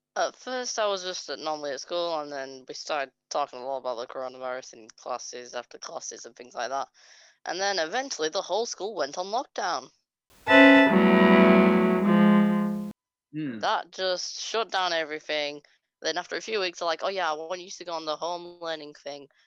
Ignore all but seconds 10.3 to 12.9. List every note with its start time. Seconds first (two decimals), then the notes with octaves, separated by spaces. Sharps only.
10.48 C#4 B4 C5 E5 A5
10.89 E2 F#3 G3 A3
12.01 F3 G#3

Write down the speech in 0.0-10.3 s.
at first I was just at, normally at school, and then we started talking a lot about the coronavirus in classes after classes and things like that. And then eventually the whole school went on lockdown.